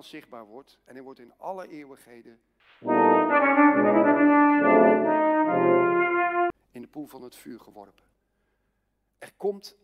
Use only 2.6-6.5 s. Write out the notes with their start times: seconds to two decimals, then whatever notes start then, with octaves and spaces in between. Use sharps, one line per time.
2.83 A#2 G3 B3 D#4 E4 A4
3.27 D4
3.40 C#4
3.53 D4
3.71 C#2 B2 G#3 D4
3.81 D#4
3.92 E4
4.04 D4
4.14 D4
4.58 F2 C#3 F#3 A3
5.02 D#4
5.45 C#2 C3 F3 F4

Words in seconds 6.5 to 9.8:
in de poel van het vuur geworpen. Er komt